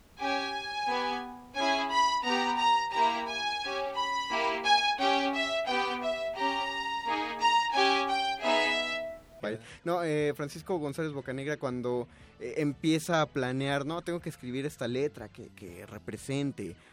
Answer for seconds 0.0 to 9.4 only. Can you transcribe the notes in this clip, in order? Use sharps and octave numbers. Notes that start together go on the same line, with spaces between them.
C#4 G4 G#5
B3 G4
C#4 E4 G#4 G#5
B5
B3 G4 A#5
A#5
A#3 E4 G4 A#5
G#5
C#4 G4
B5
A#3 E4 G4
G#5
C#4 G4 G5
E5
B3 G4 G5
E5
C#4 G4 A#5
A#3 D#4 G#4
A#5
C#4 G4 G#5
G5
B3 D#4 G#4 E5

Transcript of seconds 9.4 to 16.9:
país. No, eh, Francisco González Bocanegra cuando eh, empieza a planear, no, tengo que escribir esta letra que, que represente